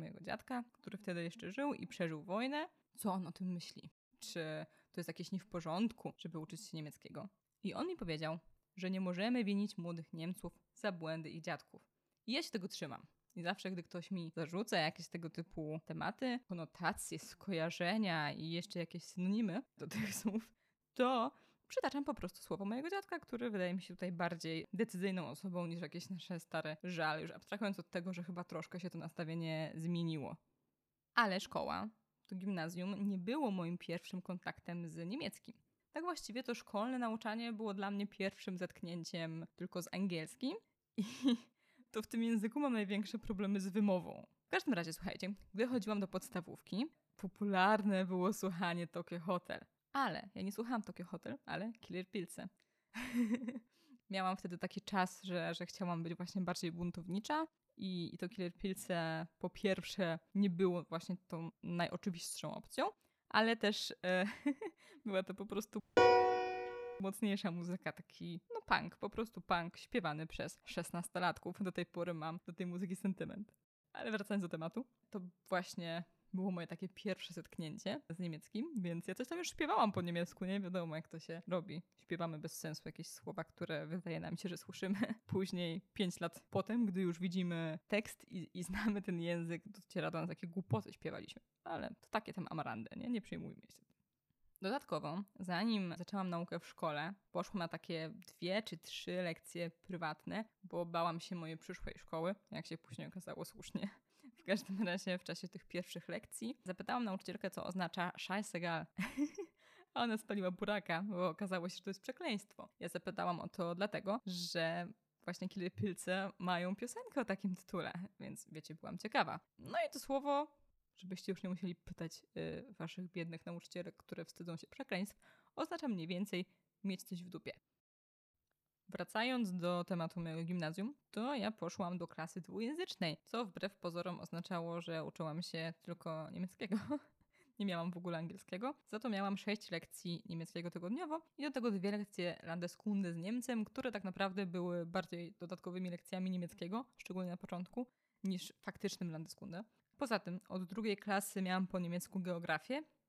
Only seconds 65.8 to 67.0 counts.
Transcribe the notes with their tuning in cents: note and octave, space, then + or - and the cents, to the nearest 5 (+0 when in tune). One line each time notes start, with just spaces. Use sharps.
F#4 +0 B4 -40